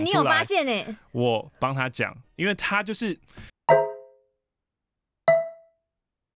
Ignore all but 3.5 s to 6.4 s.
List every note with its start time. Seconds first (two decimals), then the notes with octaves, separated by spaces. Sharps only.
3.69 G#4 C5 E5 A#5
5.28 E5